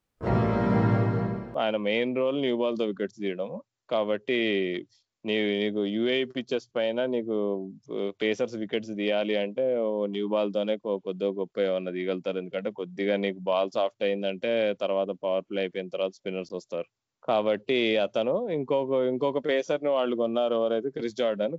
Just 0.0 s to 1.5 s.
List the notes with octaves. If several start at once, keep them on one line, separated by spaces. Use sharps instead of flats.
A1 B2 G3 A#3